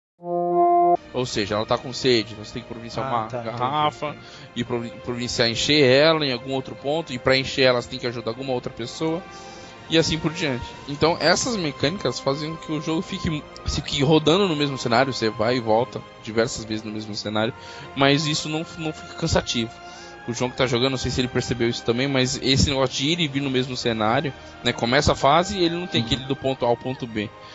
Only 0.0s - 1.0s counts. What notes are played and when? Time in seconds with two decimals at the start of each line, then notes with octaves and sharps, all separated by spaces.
0.21 F3
0.51 F4
0.80 F3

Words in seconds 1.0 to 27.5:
Ou seja, ela tá com sede, você tem que providenciar Ah, uma tá, garrafa entendi. E provi- providenciar encher ela em algum outro ponto, e para encher ela você tem que ajudar alguma outra pessoa. E assim por diante. Então essas mecânicas fazem com que o jogo fique, fique rodando no mesmo cenário, você vai e volta diversas vezes no mesmo cenário, mas isso não, não fica cansativo. O João que tá jogando, não sei se ele percebeu isso também, mas esse negócio de ir e vir no mesmo cenário, né? Começa a fase e ele não tem Uhum. aquele do ponto A ao ponto B.